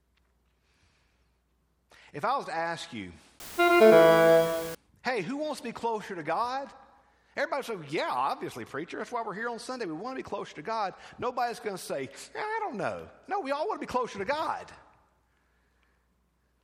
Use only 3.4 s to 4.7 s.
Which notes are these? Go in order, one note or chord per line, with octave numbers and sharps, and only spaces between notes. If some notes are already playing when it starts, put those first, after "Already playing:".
F4
F4
A3
E3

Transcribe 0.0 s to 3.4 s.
If I was to ask you,